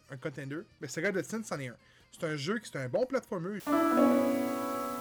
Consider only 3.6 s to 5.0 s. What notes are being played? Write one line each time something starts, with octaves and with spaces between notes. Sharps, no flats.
D4
E4
B3
C#4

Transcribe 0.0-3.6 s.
un contender. Mais c'est de Sin, c'en est un. C'est un jeu qui c'est un bon platformer,